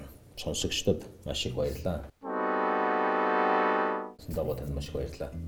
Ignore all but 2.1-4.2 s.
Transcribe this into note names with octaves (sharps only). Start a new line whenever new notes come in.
G3 B3 C4 D#4 F#4 A4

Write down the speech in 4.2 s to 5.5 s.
Сандаа танд маш их баярлалаа.